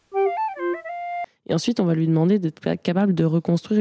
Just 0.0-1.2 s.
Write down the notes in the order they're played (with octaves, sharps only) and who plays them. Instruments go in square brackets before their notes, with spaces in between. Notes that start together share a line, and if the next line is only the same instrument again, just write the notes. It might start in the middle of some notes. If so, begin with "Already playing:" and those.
[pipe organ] G4 [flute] G5
[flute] F5
A5
G5
D5
[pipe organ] F4 [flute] C5
[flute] E5
E5
F5